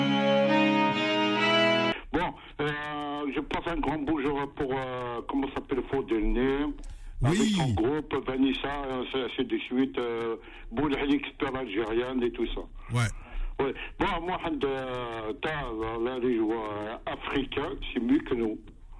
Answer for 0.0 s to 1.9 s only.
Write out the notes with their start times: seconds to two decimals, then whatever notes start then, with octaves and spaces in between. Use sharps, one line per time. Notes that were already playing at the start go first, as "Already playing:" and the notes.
Already playing: C#3 G#3 C#4
0.48 D#4
0.93 B2 G#3 D#4
1.38 E4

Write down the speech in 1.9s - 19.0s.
Bon, euh, je passe un grand bonjour pour, euh, comment s'appelle, Faudelné. Avec Oui. son groupe, Vanessa, ainsi ainsi de suite, euh, Boul expert algérienne et tout ça. Ouais. Ouais. Bon, moi, euh, t'as là, les joueurs africains, c'est mieux que nous.